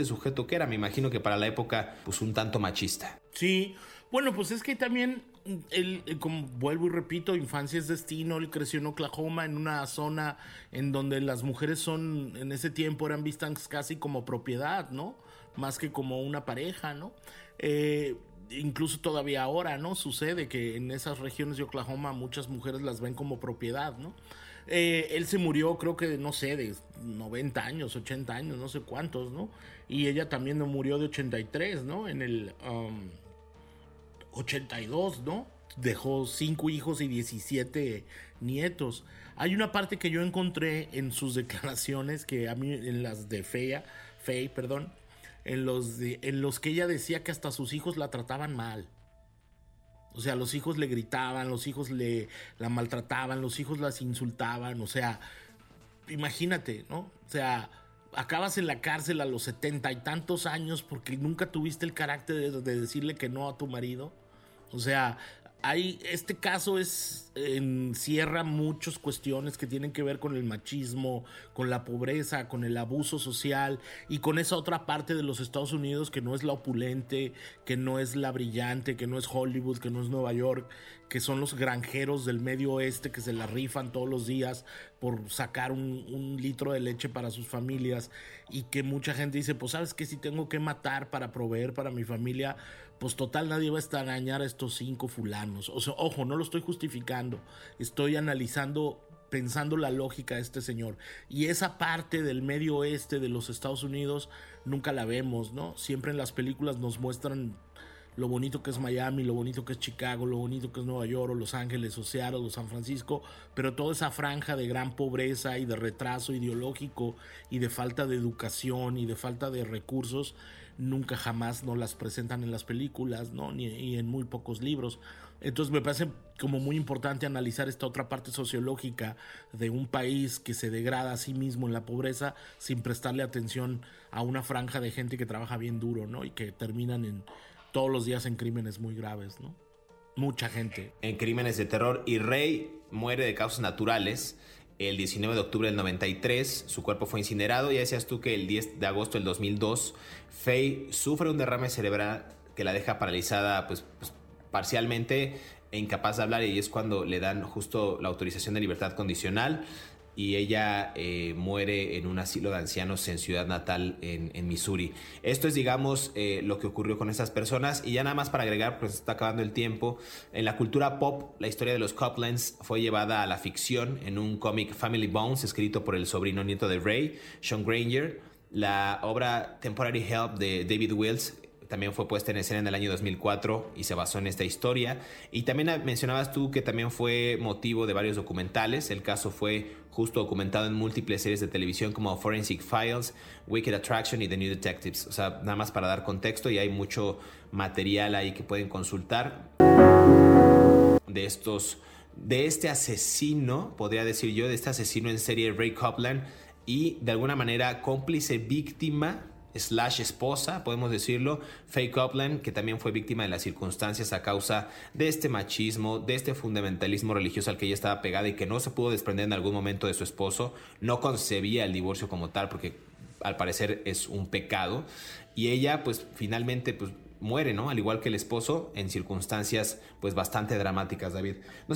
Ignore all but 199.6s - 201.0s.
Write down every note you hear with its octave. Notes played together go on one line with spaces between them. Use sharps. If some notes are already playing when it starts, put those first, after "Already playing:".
Already playing: F#2 C#3 E3 C#4 F#4
F#2 C#4 F#4
C#3 E3
F#2 B3
C#3 E3